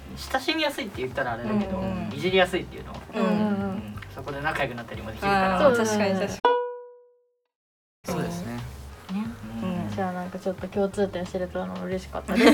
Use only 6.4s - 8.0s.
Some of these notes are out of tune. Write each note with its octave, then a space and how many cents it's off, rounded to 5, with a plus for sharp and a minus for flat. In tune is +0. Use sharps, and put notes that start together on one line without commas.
B4 -20